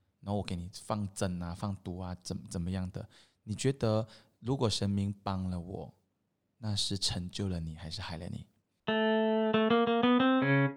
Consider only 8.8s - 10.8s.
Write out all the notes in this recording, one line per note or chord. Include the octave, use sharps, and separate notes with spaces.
A3
A3
A#3
A#3
B3
C4
C#3 C#4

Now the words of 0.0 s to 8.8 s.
然后我给你放针啊、放毒啊，怎怎么样的？你觉得如果神明帮了我，那是成就了你还是害了你？